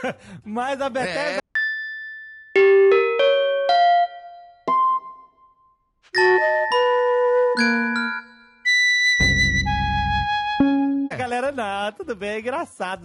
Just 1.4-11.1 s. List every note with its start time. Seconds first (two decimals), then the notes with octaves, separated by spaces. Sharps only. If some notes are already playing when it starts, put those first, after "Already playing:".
1.55 A6
2.56 G4
2.92 A#4
3.19 C#5
3.69 F5
4.68 C6
6.15 F#4 A5 A6 A#6
6.40 D#5
6.72 B4 B5
7.57 A#3 F#6 G#6 D7
7.96 F6
8.65 B6
9.20 F#1 C2
9.66 G#5
10.60 C#4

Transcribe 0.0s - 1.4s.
Mas a Bethesda, É.